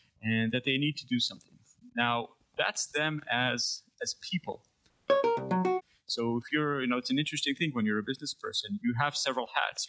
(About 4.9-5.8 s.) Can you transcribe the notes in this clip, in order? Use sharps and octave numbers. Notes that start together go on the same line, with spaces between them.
C#5
A#4
C2
F#3
F#4